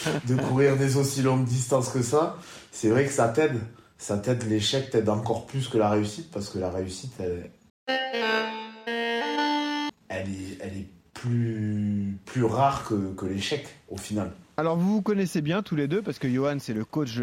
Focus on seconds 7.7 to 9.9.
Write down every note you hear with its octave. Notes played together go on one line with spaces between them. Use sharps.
C4
A#3
A3
A#3
D4
D4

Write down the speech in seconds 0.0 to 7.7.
de courir des aussi longues distances que ça, c'est vrai que ça t'aide. Ça t'aide, l'échec t'aide encore plus que la réussite, parce que la réussite, elle,